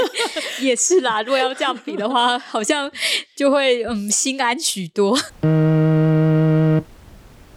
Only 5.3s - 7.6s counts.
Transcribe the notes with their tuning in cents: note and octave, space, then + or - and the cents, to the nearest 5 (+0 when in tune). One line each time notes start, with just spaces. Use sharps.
D#3 +15